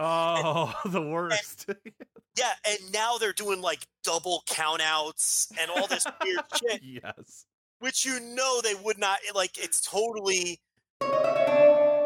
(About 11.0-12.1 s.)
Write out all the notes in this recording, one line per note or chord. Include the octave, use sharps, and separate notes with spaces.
C#5
D#5
E5
C#5
D4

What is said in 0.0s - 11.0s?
oh, the worst. yeah, and now they're doing like double countouts and all this weird shit, yes. which you know they would not like. It's totally